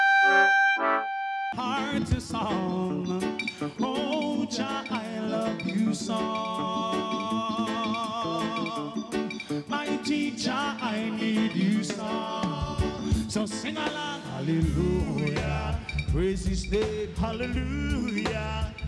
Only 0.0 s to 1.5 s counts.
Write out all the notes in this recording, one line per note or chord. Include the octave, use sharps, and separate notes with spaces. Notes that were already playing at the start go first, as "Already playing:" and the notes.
Already playing: G5
G3 C#4 G4
A3 C#4 E4 G4 G5